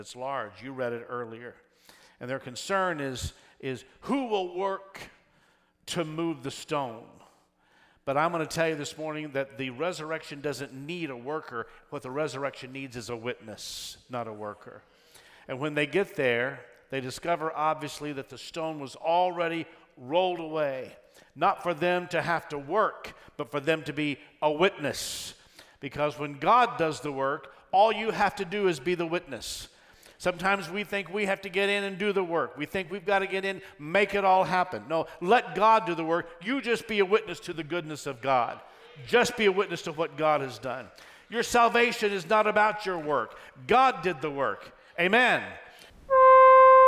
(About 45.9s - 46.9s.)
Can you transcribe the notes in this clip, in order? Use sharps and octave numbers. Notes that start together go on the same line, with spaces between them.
C5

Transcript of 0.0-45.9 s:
It's large. You read it earlier. And their concern is, is who will work to move the stone? But I'm going to tell you this morning that the resurrection doesn't need a worker. What the resurrection needs is a witness, not a worker. And when they get there, they discover obviously that the stone was already rolled away. Not for them to have to work, but for them to be a witness. Because when God does the work, all you have to do is be the witness. Sometimes we think we have to get in and do the work. We think we've got to get in, make it all happen. No, let God do the work. You just be a witness to the goodness of God. Just be a witness to what God has done. Your salvation is not about your work. God did the work. Amen.